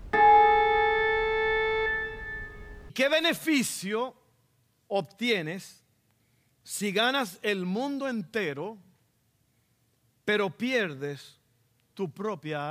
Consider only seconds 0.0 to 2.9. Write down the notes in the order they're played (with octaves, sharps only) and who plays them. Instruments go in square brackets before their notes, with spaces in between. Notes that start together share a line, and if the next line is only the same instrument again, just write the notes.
[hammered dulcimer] G#4 [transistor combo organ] A4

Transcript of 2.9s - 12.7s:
qué beneficio obtienes si ganas el mundo entero, pero pierdes tu propia